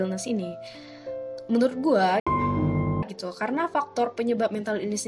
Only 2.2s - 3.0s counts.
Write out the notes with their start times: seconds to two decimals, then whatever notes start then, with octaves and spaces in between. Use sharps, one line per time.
2.26 G1 C6
2.56 D#3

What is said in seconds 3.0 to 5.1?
gitu, karena faktor penyebab mental illness